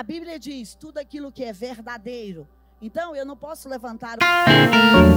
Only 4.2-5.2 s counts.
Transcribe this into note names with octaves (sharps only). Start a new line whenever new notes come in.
F4
A#2 D3 A#3 C4 E4 G#4 E5
A3 A#4
E2 F3 F#3 D4 C#5